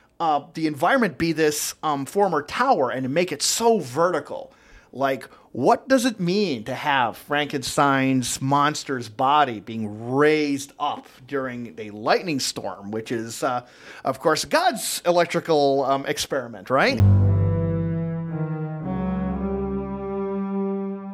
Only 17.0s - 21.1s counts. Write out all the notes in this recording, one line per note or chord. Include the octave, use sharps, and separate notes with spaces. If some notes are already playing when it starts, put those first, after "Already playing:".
Already playing: G1 G2
E3
D#3
C#2 C#3 F#3
G3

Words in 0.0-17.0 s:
uh, the environment be this um, former tower and make it so vertical. Like, what does it mean to have Frankenstein's monster's body being raised up during a lightning storm, which is, uh, of course, God's electrical um, experiment, right?